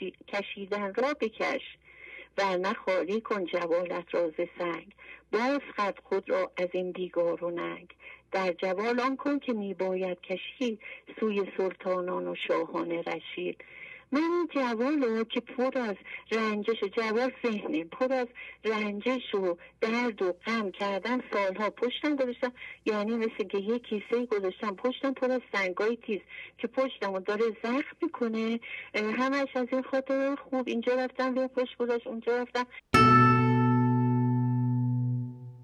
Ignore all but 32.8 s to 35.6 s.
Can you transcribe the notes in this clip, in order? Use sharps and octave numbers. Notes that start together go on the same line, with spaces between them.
B2 A4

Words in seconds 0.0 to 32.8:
کشیدن را بکش و نخالی کن جوالت را ز سنگ. باز خد خود را از این دیگار و ننگ. در جوال آن کن که میباید کشید سوی سلطانان و شاهان رشید. من جوال که پر از رنجش و جوال ذهنه پر از رنجش و درد و غم کردن سالها پشتم گذاشتم. یعنی مثل که یه کیسه گذاشتم پشتم پر از سنگای تیز که پشتم و داره زخم می‌کنه. همش از این خاطر خوب اینجا رفتم به پشت گذاشت اونجا رفتم.